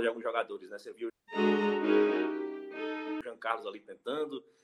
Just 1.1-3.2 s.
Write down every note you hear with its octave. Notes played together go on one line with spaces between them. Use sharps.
G#3 D4 F#4 A4 D#5 A#5
C#4 D#4 E4 F#4 G#4 A#4
G4
D#4 A4